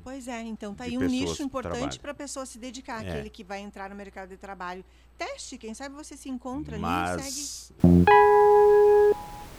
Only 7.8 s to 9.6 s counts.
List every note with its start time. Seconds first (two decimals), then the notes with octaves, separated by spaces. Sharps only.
7.84 F2
8.07 G#4 G#5 B5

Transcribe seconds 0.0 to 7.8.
Pois é, então tá aí um nicho importante para a pessoa se dedicar, é. aquele que vai entrar no mercado de trabalho. Teste, quem sabe você se encontra mas, ali e segue.